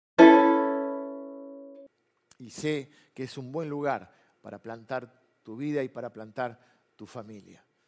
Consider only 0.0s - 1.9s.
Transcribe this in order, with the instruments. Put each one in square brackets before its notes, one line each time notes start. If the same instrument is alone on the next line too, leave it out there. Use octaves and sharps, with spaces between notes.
[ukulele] C#4 E4 A4 B4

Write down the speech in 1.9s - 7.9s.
Y sé que es un buen lugar para plantar tu vida y para plantar tu familia